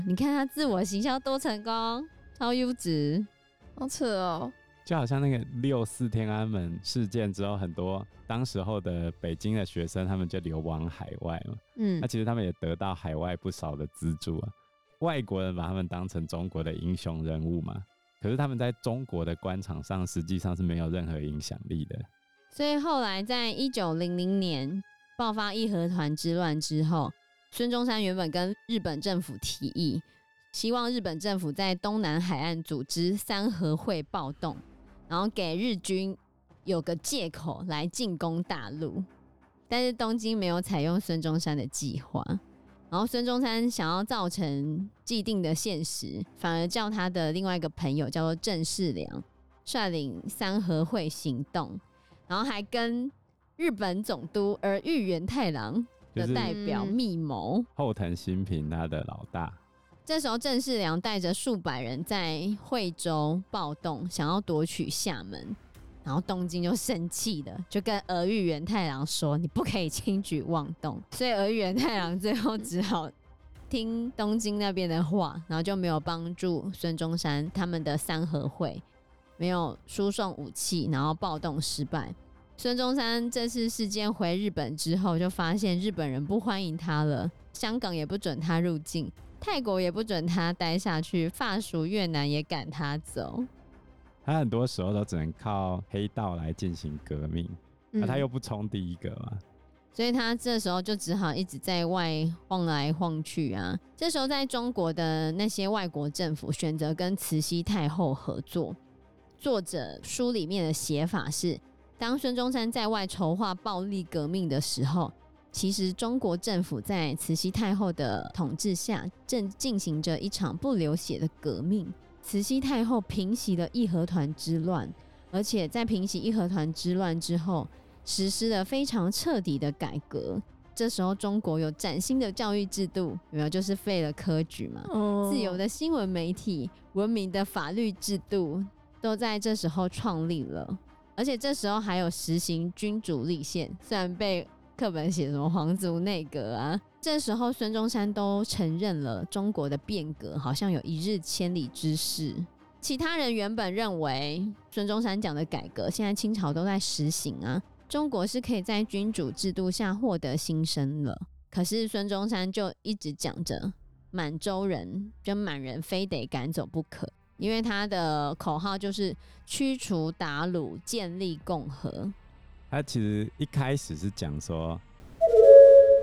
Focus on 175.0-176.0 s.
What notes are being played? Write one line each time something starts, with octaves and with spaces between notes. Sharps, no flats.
E5
A#4
A4
C#5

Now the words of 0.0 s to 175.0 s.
你看他自我行销多成功，超优质，好扯哦。就好像那个六四天安门事件之后，很多当时候的北京的学生，他们就流亡海外嘛。嗯，那其实他们也得到海外不少的资助啊。外国人把他们当成中国的英雄人物嘛，可是他们在中国的官场上实际上是没有任何影响力的。所以后来在一九零零年爆发义和团之乱之后，孙中山原本跟日本政府提议，希望日本政府在东南海岸组织三合会暴动。然后给日军有个借口来进攻大陆，但是东京没有采用孙中山的计划。然后孙中山想要造成既定的现实，反而叫他的另外一个朋友叫做郑世良率领三合会行动，然后还跟日本总督而玉原太郎的代表密谋，后藤新平他的老大。这时候郑世良带着数百人在惠州暴动，想要夺取厦门，然后东京就生气了，就跟儿玉元太郎说：“你不可以轻举妄动。”所以儿玉元太郎最后只好听东京那边的话，然后就没有帮助孙中山他们的三合会，没有输送武器，然后暴动失败。孙中山这次事件回日本之后，就发现日本人不欢迎他了，香港也不准他入境。泰国也不准他待下去，法属越南也赶他走。他很多时候都只能靠黑道来进行革命，那、嗯、他又不冲第一个嘛，所以他这时候就只好一直在外晃来晃去啊。这时候在中国的那些外国政府选择跟慈禧太后合作。作者书里面的写法是：当孙中山在外筹划暴力革命的时候。其实，中国政府在慈禧太后的统治下，正进行着一场不流血的革命。慈禧太后平息了义和团之乱，而且在平息义和团之乱之后，实施了非常彻底的改革。这时候，中国有崭新的教育制度，有没有？就是废了科举嘛。Oh. 自由的新闻媒体、文明的法律制度，都在这时候创立了。而且这时候还有实行君主立宪，虽然被。课本写什么皇族内阁啊？这时候孙中山都承认了中国的变革好像有一日千里之势。其他人原本认为孙中山讲的改革，现在清朝都在实行啊，中国是可以在君主制度下获得新生了。可是孙中山就一直讲着满洲人跟满人非得赶走不可，因为他的口号就是驱除鞑虏，建立共和。他其实一开始是讲说，